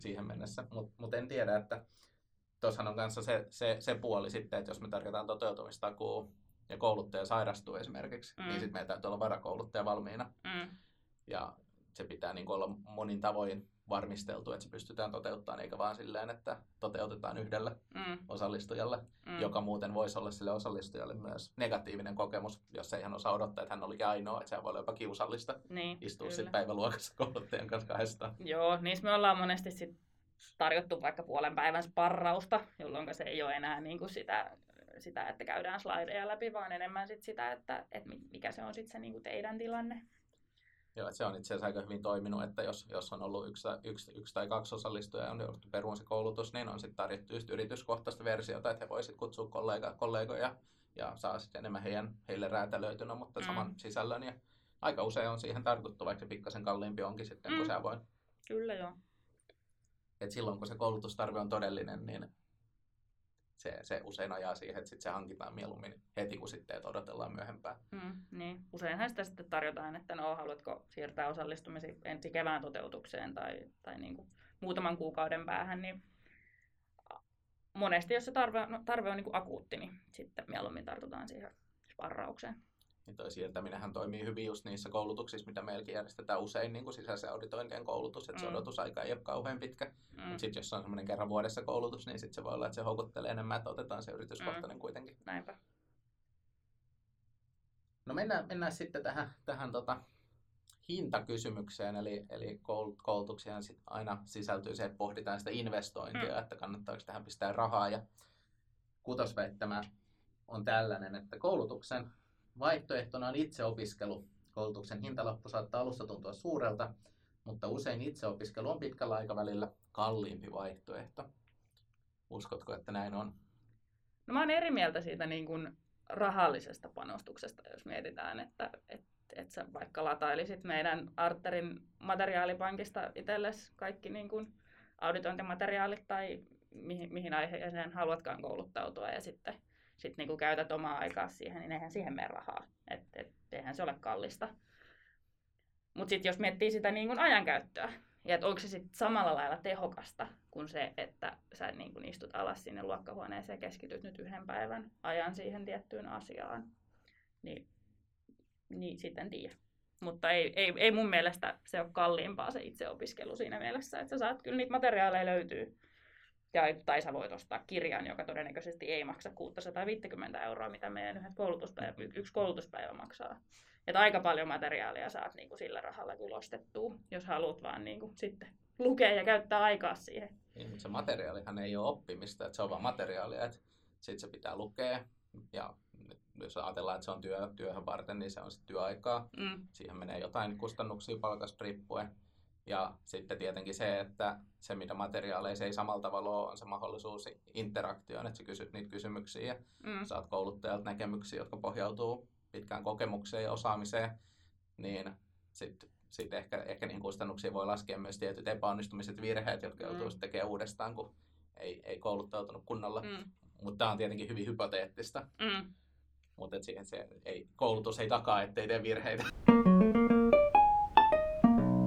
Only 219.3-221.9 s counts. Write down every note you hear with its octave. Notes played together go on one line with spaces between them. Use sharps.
A#3
F#3
A3
A#3
A#3
D5
G#5
A5
D#5
A#3
B1